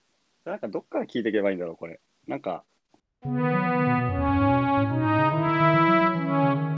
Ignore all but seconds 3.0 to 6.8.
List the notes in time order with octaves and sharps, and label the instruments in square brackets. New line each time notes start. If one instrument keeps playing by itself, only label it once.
[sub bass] C#3 [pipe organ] B3
[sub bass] D#3
F#3
E3
D#3
B2
B2
[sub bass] F#2 [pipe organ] C#4
[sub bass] E2
F#2
G#2
B2
A2
[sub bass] B2 [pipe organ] D#4
[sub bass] A2
C#3
[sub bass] D#3 [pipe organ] E4
[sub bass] D#3
D#3
E3
F#3
F#3
[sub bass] E3 [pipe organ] C#4
[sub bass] D#3
C#3
D#3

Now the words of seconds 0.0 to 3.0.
なんかどっから聞いていけばいいんだろう、これ。なんか、